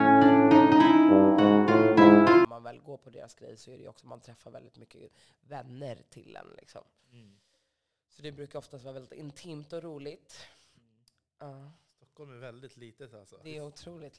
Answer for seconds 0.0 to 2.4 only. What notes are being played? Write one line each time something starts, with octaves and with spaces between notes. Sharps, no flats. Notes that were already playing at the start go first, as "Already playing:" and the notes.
Already playing: A2 C#4
D4
D#4
D#4
E4
G2
G#2 F#4
A2 F4
G#2 E4
F4